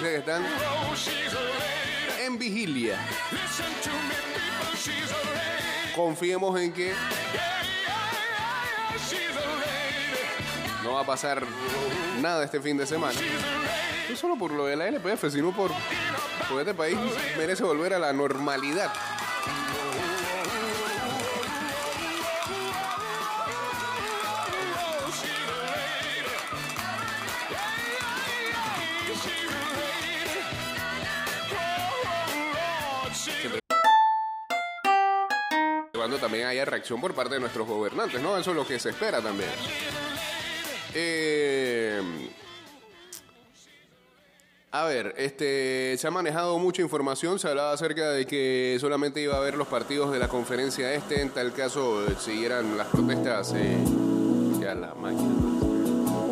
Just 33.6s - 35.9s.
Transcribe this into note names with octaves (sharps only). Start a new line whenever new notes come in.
E5
A5
F5
G4
G#5
D#4